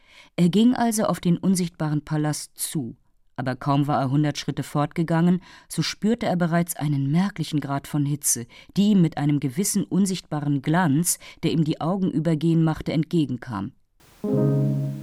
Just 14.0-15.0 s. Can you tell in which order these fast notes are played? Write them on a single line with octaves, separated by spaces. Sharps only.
G#3 C4 C#3 D#4